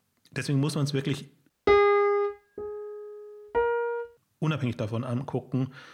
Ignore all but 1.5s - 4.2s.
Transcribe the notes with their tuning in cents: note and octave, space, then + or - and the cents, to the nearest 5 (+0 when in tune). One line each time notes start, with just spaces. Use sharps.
G#4 -35
G#4 +10
A#4 +20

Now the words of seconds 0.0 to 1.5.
Deswegen muss man es wirklich